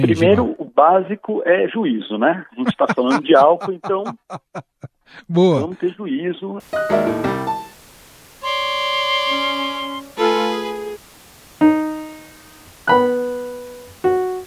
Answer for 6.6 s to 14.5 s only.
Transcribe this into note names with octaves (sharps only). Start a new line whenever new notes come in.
D#5 F#6
D#2 G#3 F#4 A#4 D5 E5
D#2 A2
C2 G3
A5
C#5 D5 C6
C#4
A3 F4 A4 B4 G#5
G#4
D#4
B3 B5 F#6
F#4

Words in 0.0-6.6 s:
Primeiro, Giba? o básico é juízo, né? A gente está falando de álcool, então Boa. vamos ter juízo.